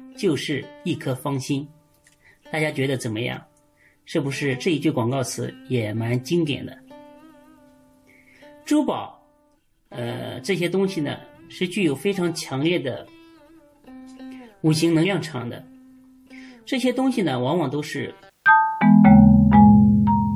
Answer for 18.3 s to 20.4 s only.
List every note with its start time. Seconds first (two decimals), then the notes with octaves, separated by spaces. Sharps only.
18.46 A5 D#6 G6
18.81 E3 G#3 B3
19.04 D#2 C#3 G#3 A#3 G5
19.52 G2 B2 G#3 G#5
20.07 A#5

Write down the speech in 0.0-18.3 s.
就是一颗芳心，大家觉得怎么样？是不是这一句广告词也蛮经典的？珠宝，呃，这些东西呢？是具有非常强烈的五行能量场的，这些东西呢，往往都是